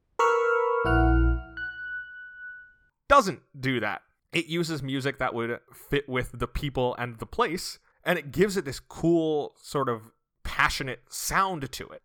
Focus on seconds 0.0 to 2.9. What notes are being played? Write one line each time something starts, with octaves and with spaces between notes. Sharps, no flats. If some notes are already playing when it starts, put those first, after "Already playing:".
A#4 B4 B5 C#6 E6 F6
A#1 E4 F#5 F6
F#6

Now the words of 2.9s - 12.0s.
doesn't do that. It uses music that would fit with the people and the place, and it gives it this cool, sort of passionate sound to it.